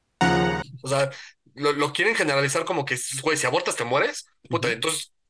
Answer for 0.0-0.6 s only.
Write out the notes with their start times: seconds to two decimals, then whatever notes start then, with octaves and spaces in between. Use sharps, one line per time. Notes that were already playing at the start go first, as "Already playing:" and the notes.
0.21 D#2 C#3 F3 F#5 A#5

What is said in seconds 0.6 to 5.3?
O sea, lo, quieren generalizar como que, güey, si abortas te mueres, puta, entonces